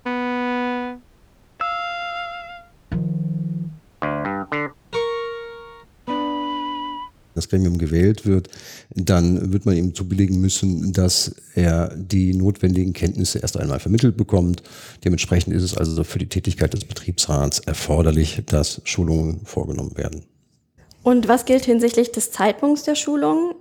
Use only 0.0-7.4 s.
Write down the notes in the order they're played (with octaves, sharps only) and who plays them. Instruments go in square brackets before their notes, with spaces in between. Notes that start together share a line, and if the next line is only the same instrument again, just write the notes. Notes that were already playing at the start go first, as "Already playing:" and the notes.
[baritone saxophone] B3
[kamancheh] F5 [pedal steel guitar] E6
[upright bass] D#3 F3
[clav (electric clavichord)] D2
G2
D3
[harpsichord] A#4 C#6
[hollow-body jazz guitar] B3 D4 [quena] B5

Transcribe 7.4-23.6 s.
das Gremium gewählt wird, dann wird man ihm zubilligen müssen, dass er die notwendigen Kenntnisse erst einmal vermittelt bekommt. Dementsprechend ist es also für die Tätigkeit des Betriebsrats erforderlich, dass Schulungen vorgenommen werden. Und was gilt hinsichtlich des Zeitpunkts der Schulung?